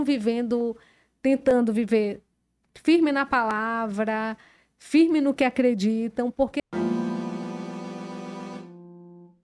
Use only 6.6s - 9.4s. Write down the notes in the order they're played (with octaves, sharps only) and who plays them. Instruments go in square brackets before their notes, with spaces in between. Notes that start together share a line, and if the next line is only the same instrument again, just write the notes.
[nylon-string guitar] F3 E4 [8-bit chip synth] G3 B3 [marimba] G#3 A#3 F4